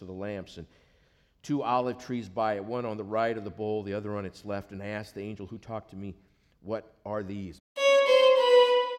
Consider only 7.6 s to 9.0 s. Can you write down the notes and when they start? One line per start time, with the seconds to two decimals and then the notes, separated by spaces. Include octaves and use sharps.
7.77 C#5
8.07 C5
8.37 B4